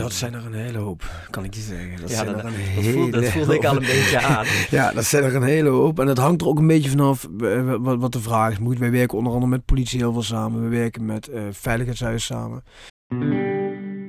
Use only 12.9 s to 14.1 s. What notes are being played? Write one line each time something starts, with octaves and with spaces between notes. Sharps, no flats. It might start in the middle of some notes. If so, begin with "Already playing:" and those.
B2
D3
G3